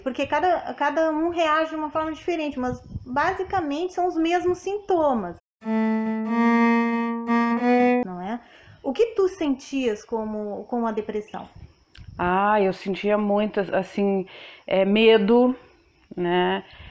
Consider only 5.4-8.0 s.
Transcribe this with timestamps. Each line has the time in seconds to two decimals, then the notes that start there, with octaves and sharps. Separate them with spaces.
5.64 A3
6.29 A#3
7.28 A#3
7.61 B3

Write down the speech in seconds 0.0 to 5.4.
Porque cada, cada um reage de uma forma diferente, mas basicamente são os mesmos sintomas,